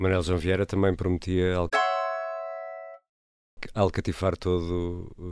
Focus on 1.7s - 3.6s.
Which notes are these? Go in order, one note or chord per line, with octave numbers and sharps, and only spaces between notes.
C#5 E5 F#5 C6